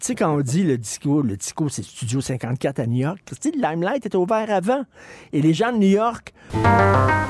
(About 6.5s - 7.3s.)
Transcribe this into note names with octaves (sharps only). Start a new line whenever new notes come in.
A2
G2 A#3
G3
C3
D#4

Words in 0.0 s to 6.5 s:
Tu sais, quand on dit le disco, le disco, c'est Studio 54 à New York. Tu le Limelight était ouvert avant. Et les gens de New York